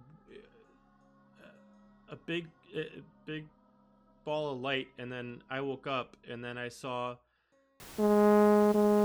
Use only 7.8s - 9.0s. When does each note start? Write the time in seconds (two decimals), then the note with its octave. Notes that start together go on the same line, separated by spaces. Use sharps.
7.99 G#3
8.74 G#3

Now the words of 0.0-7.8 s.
uh, a big a big ball of light, and then I woke up, and then I saw